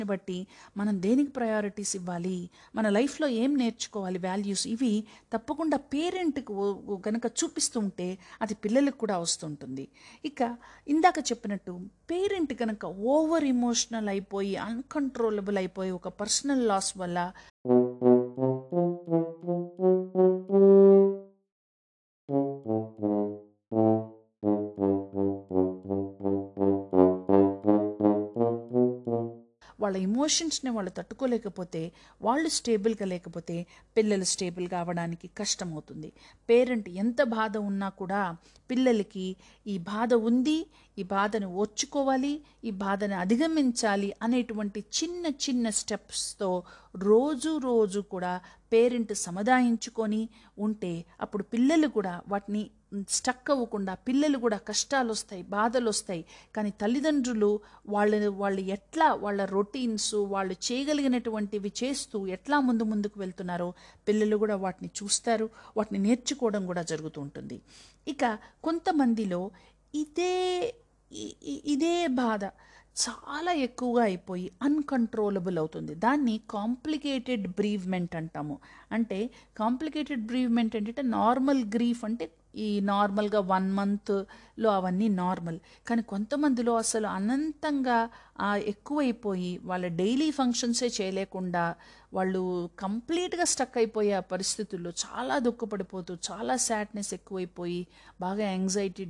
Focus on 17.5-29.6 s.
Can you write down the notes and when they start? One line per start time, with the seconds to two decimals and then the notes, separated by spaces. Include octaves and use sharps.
17.66 B2
18.01 B2
18.37 C3
18.72 F3
19.09 E3
19.44 F3
19.80 F#3
20.15 F#3
20.51 G3
22.29 C#3
22.65 A2
23.00 G#2
23.72 A2
24.43 G#2
24.78 G2
25.14 G2
25.50 F#2
25.86 G2
26.21 G2
26.58 G2
26.93 F#2
27.29 G2
27.65 G#2
28.00 G#2
28.36 A#2
28.72 B2
29.07 A#2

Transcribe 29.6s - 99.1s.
వాళ్ళ ఎమోషన్స్ని వాళ్ళు తట్టుకోలేకపోతే వాళ్ళు స్టేబుల్గా లేకపోతే పిల్లలు స్టేబుల్గా అవ్వడానికి కష్టమవుతుంది. పేరెంట్ ఎంత బాధ ఉన్నా కూడా పిల్లలకి ఈ బాధ ఉంది ఈ బాధను ఓర్చుకోవాలి ఈ బాధను అధిగమించాలి అనేటువంటి చిన్న చిన్న స్టెప్స్తో రోజు రోజు కూడా పేరెంట్ సముదాయించుకొని ఉంటే అప్పుడు పిల్లలు కూడా వాటిని స్టక్ అవ్వకుండా పిల్లలు కూడా కష్టాలు వస్తాయి బాధలు వస్తాయి కానీ తల్లిదండ్రులు వాళ్ళ వాళ్ళు ఎట్లా వాళ్ళ రొటీన్స్ వాళ్ళు చేయగలిగినటువంటివి చేస్తూ ఎట్లా ముందు ముందుకు వెళ్తున్నారో పిల్లలు కూడా వాటిని చూస్తారు వాటిని నేర్చుకోవడం కూడా జరుగుతూ ఉంటుంది. ఇక కొంతమందిలో ఇదే ఇదే బాధ. చాలా ఎక్కువగా అయిపోయి అన్కంట్రోలబుల్ అవుతుంది. దాన్ని కాంప్లికేటెడ్ బ్రీవ్మెంట్ అంటాము. అంటే కాంప్లికేటెడ్ బ్రీవ్మెంట్ అంటే నార్మల్ గ్రీఫ్ అంటే ఈ నార్మల్గా వన్ మంత్లో అవన్నీ నార్మల్ కానీ కొంతమందిలో అసలు అనంతంగా ఎక్కువైపోయి వాళ్ళ డైలీ ఫంక్షన్సే చేయలేకుండా వాళ్ళు కంప్లీట్గా స్టక్ అయిపోయే ఆ పరిస్థితుల్లో చాలా దుఃఖపడిపోతూ చాలా సాడ్నెస్ ఎక్కువైపోయి బాగా యాంగ్జైటీ